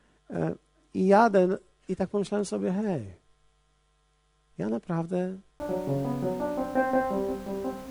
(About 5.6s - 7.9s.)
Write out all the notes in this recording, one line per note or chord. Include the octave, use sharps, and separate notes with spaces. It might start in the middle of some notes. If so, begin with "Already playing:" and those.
Already playing: D4
F#3
C#3
B3
F#3
D4
C4
C4
C4
G3
C4
G3
C4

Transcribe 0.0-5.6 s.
e, i jadę i tak pomyślałem sobie, hej, ja naprawdę